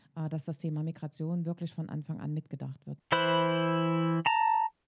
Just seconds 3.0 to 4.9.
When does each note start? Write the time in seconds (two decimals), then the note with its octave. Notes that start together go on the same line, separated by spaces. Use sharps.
3.12 E3 E4 C5 B5 F#6
4.26 A5 A#5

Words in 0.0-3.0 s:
äh, dass das Thema Migration wirklich von Anfang an mitgedacht wird.